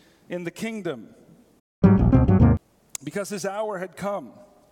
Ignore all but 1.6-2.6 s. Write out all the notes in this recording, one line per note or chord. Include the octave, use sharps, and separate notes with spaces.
G#2 F#3 G3
D#1 A#1
C#2 B2 C4
G2 F#3
D#2 G#2 C3 A#3